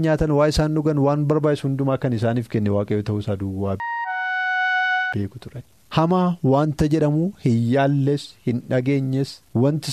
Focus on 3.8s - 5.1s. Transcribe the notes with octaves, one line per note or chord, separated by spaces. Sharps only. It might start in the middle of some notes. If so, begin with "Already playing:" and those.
Already playing: A#5
F#5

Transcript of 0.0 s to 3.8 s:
nyaatan waa isaan dhugan waan barbaachisu hundumaa kan isaaniif kenne waaqayyo ta'uusaa duwwaa